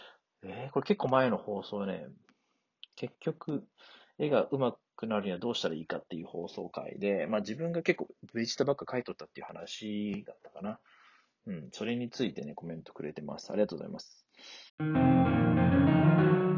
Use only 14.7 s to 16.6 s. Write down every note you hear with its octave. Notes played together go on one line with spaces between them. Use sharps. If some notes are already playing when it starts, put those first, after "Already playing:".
D#3
F2 C3 C4
F2
A#2 D#3 A#3
F2
F2 C3 C4
F2 C#3 C#4
F2 D#3 D#4
D#3 F3 F4
D#3 F#3 F#4